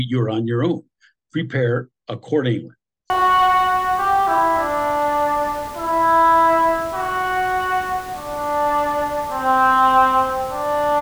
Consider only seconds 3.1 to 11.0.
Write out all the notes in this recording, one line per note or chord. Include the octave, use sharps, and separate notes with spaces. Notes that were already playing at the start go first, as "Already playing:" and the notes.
Already playing: F#4
G4
E4
D4
E4
F#4
D4
C4
D4